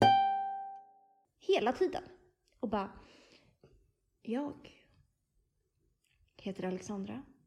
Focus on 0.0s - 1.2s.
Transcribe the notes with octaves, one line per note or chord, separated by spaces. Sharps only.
G5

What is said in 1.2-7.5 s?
Hela tiden. Och bara, jag heter Alexandra.